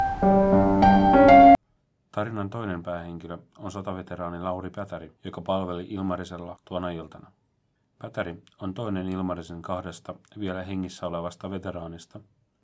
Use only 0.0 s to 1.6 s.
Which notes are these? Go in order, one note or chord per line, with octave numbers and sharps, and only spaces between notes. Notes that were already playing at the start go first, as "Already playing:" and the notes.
Already playing: G5
G3
G2
G2 G5
C#4
F5